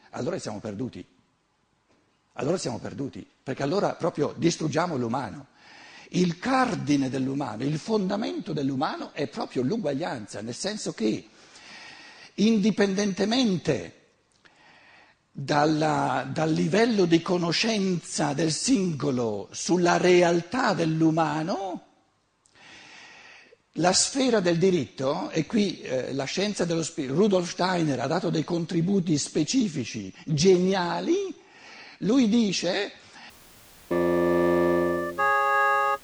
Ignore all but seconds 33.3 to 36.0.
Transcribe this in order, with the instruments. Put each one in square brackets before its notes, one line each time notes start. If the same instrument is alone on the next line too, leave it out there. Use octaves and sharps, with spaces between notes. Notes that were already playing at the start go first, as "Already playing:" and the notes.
[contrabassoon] F2 [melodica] D5
[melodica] G#4 C#5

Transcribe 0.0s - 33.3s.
allora siamo perduti. Allora siamo perduti, perché allora proprio distruggiamo l'umano. Il cardine dell'umano, il fondamento dell'umano è proprio l'uguaglianza, nel senso che indipendentemente dalla, dal livello di conoscenza del singolo sulla realtà dell'umano, la sfera del diritto, e qui eh, la scienza dello spirito, Rudolf Steiner ha dato dei contributi specifici, geniali, lui dice